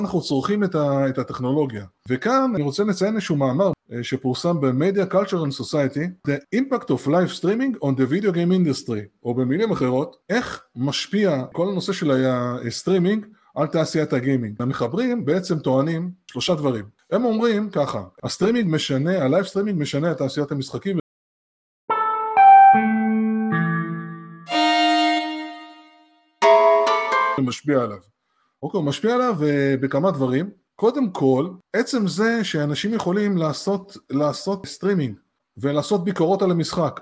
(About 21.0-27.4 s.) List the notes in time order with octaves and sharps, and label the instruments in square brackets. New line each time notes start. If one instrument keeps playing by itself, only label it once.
[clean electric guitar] A4
G5
A3
E3
[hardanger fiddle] D#4 F5
[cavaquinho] E4 G#4 C#5 A#5
A4 C#5 B5 D6
C5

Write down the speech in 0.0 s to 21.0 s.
אנחנו צורכים את, את הטכנולוגיה. וכאן אני רוצה לציין איזשהו מאמר שפורסם ב-Media Culture and Society, The Impact of Live Streaming on the Video Game Industry, או במילים אחרות, איך משפיע כל הנושא של הסטרימינג על תעשיית הגיימינג. המחברים בעצם טוענים שלושה דברים. הם אומרים ככה, הסטרימינג משנה, ה live streaming משנה את תעשיית המשחקים